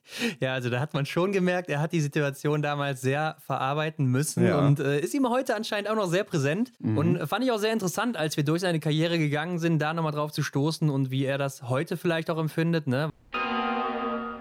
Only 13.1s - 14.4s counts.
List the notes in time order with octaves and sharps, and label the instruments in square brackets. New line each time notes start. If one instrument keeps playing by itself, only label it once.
[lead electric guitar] B2 [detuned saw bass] A#3 [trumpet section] C4 [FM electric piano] D#6 F6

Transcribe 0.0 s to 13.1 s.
ja, also da hat man schon gemerkt, er hat die Situation damals sehr verarbeiten müssen ja. und äh, ist ihm heute anscheinend auch noch sehr präsent. Mhm. Und fand ich auch sehr interessant, als wir durch seine Karriere gegangen sind, da nochmal drauf zu stoßen und wie er das heute vielleicht auch empfindet. Ne?